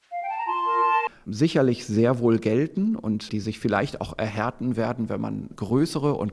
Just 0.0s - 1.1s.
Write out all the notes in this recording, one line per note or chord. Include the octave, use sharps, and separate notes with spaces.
F5
G5
A5
A#5
F4 A5 C6
A#4
A#4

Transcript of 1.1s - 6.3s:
sicherlich sehr wohl gelten und die sich vielleicht auch erhärten werden, wenn man größere und